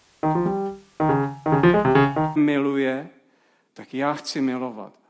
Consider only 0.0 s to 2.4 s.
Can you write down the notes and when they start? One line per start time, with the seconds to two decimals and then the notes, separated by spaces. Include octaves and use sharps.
0.23 D#3
0.35 F3
0.46 G3
1.00 D#3
1.09 C#3
1.46 D#3
1.52 C#3
1.63 F3
1.74 G#3
1.85 C3
1.95 C#3
2.16 D#3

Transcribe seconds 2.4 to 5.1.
miluje, tak já chci milovat.